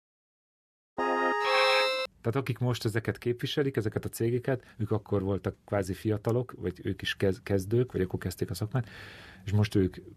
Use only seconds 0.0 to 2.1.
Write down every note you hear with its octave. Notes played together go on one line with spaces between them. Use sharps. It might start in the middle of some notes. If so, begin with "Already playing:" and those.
C4 F4 G#4 D#5 A#5
C5 G5 G#5 C#6 E6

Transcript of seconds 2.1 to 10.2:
tehát akik most ezeket képviselik, ezeket a cégeket, ők akkor voltak kvázi fiatalok, vagy ők is kez, kezdők, vagy akkor kezdték a szakmát, és most ők